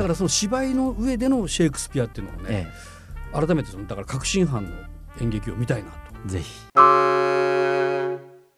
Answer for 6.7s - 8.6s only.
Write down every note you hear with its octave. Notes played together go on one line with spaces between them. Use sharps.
C#3 F#4 C6 D6 E6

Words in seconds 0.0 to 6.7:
だからその芝居の上でのシェイクスピアっていうのをね、え改めてそのだから革新犯の演劇を見たいなぜひ